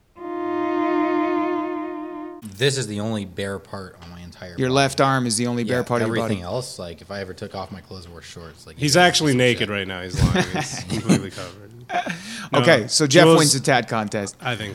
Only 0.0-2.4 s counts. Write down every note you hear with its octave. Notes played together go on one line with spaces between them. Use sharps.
D#4 F4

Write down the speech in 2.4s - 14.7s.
this is the only bare part on my entire. your body. left arm is the only Yeah, bare part of your body. everything else, like if I ever took off my clothes and wore shorts, like He's actually naked shit. right now. He's lying. He's completely covered. No, Okay, so Jeff Jules- wins the tat contest. I think